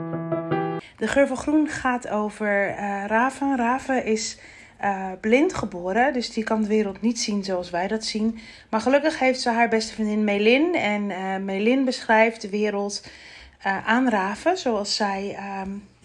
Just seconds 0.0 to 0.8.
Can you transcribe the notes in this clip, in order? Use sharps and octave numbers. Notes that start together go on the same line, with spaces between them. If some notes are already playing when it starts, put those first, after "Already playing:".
Already playing: E3
E3
E3 E4
E3 G4